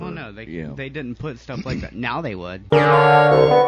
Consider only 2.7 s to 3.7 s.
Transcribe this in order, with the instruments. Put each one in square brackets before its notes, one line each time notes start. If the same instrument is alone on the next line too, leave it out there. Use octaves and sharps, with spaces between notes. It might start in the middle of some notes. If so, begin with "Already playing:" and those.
[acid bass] D3 [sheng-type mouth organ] C#4 G#4 D5 [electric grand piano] A#4
[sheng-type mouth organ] C#5 F5
[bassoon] C2 [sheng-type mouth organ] C#6
[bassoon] B3